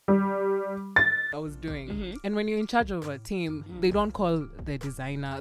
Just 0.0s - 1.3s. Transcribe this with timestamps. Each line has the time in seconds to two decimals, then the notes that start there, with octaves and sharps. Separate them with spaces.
0.08 G3
0.96 A6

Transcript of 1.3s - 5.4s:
I was doing. Mm-hmm. And when you're in charge of a team, they mm. don't call the designer,